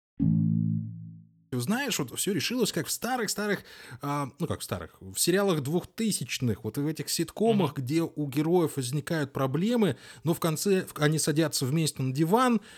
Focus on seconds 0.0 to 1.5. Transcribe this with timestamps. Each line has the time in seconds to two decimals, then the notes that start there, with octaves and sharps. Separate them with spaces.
0.20 A2 E3 A3 C#4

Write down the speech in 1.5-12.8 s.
Вы знаешь, вот все решилось как в старых-старых, а, ну как в старых, в сериалах двухтысячных, вот в этих ситкомах, mm-hmm. где у героев возникают проблемы, но в конце они садятся вместе на диван